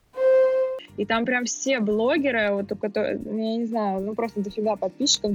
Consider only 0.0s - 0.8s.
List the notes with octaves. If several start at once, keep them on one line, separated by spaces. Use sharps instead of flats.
C5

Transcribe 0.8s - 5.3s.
И там прям все блогеры, вот у которых, я не знаю, ну просто дофига подписчиков,